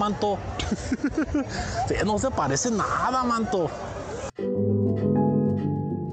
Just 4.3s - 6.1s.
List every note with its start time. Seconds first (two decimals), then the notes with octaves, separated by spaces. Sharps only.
4.39 G3 B3
4.55 G#2
4.69 G3 B3
4.85 D2
5.00 D3 G#3 B3
5.15 D2 G#5
5.31 D3 G#3 B3
5.46 G2
5.61 D3 F3
5.75 G2
5.91 D3 F3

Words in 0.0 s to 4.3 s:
manto. Sí, no se parece nada, manto.